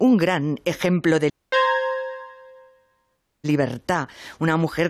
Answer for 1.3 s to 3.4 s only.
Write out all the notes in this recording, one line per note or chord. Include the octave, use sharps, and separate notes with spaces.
C5 A#5 G#6